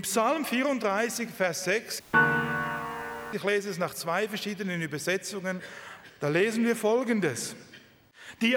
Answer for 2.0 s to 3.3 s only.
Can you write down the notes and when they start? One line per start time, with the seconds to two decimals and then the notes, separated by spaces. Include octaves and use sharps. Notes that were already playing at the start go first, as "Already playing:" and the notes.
2.13 E2 D3 A#3 A5 C#6 F#6